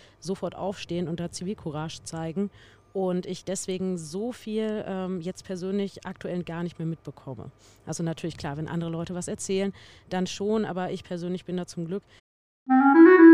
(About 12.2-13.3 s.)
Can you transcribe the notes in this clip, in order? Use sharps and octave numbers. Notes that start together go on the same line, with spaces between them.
C4
C#4
E4
F#4
E4